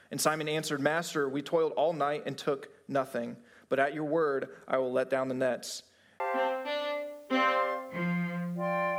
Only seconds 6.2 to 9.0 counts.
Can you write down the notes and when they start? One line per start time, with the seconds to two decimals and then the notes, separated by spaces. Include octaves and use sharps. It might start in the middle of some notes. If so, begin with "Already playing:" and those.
Already playing: G4 C5 F5 A5
6.34 C4
6.66 D4
7.29 C4 G4 D5 F5 C6
7.92 F3
8.55 F4 D5 G5 C6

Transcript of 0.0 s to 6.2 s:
And Simon answered, Master, we toiled all night and took nothing, but at your word I will let down the nets.